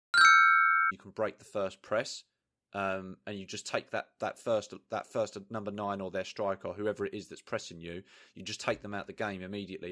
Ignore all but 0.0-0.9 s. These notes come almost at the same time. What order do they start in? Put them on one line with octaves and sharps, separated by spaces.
F6 G6 E6 C#7